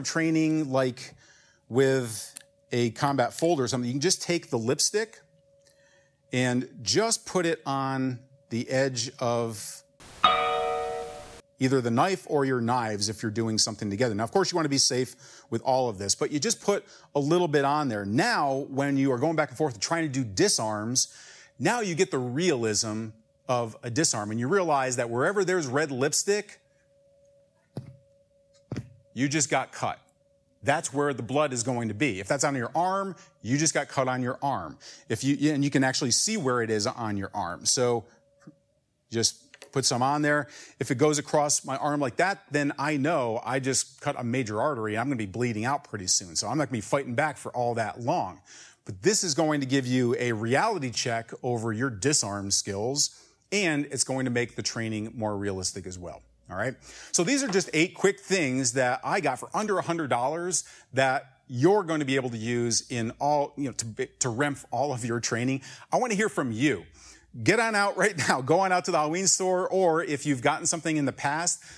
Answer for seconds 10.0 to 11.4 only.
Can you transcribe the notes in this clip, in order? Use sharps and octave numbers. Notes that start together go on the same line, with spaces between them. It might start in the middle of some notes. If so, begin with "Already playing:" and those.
A#4 D5 E5 F#5 D#6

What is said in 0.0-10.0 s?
training like with a combat folder or something, you can just take the lipstick and just put it on the edge of